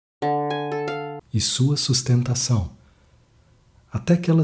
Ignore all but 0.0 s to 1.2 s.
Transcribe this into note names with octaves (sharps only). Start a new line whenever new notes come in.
D3
G#5
A4
F5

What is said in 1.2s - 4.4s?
e sua sustentação, até que ela